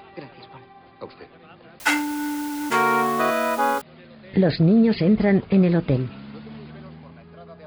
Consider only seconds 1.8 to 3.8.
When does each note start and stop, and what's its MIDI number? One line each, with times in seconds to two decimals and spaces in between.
1.86 2.68 62
2.71 3.29 50
2.71 3.72 58
2.71 3.29 66
2.71 3.01 70
3.19 3.54 64
3.19 3.54 71
3.19 3.54 75
3.58 3.78 61
3.58 3.78 68
3.58 3.78 71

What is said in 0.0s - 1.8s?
Gracias, Paul. A usted.